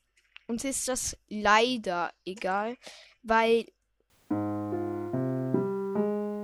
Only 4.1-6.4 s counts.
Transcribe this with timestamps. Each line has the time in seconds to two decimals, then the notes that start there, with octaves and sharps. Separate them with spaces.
4.31 G#2
4.72 F4
5.13 C3
5.54 G3
5.95 G#3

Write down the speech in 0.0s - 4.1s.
uns ist das leider egal, weil